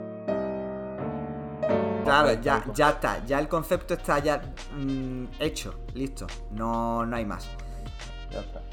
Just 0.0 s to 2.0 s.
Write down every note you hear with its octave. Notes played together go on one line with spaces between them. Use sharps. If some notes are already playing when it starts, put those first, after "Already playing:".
Already playing: A2 F#3 A3 D#5
C2 C3 G3 D#5
D#2 D3 A3
D#5
G2 F#3 A3 D5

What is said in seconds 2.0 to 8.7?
Claro, ya, ya está, ya el concepto está ya mm, hecho, listo, no, no hay más. Ya está.